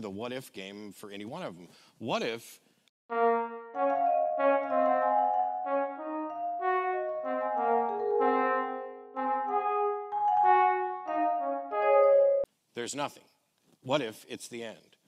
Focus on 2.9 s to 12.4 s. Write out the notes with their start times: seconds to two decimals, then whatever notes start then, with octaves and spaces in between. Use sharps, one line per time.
3.10 A#3
3.75 C#4 F#5
3.90 F5
4.06 D#5
4.39 C#4
4.63 F5
4.70 C4 D#5
4.86 F#5
5.02 G#5
5.18 F#5
5.34 F#5
5.66 C#4
5.98 D#4
6.30 F5
6.61 F#4
6.93 D#5
7.09 D#5
7.25 C4 F#5
7.41 G#5
7.57 A#3 F#5
7.64 G#5
7.71 F#5
7.89 G#4
8.00 A#4
8.10 G#5
8.21 C4 F#5
9.16 C4 G#5
9.48 G#4 F#5
10.12 G#5
10.28 F#5
10.37 G#5
10.44 F#4 F#5
11.08 D#4 F5
11.40 C#4
11.71 G#4 D#5
11.82 C#5
11.93 C5
12.03 C#5